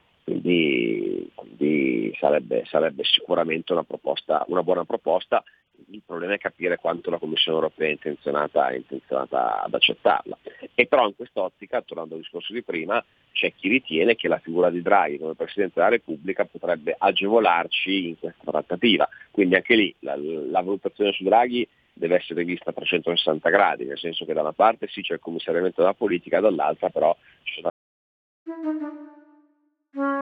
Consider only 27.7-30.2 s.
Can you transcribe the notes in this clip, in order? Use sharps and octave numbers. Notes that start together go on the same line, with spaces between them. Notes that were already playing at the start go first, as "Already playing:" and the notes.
E4
D#4
D4
C#4